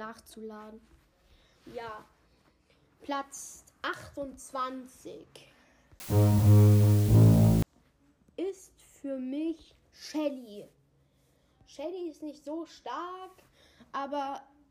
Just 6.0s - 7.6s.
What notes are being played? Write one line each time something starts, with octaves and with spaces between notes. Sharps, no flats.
G#2
G#2
A1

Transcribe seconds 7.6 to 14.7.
ist für mich Shelly. Shelly ist nicht so stark, aber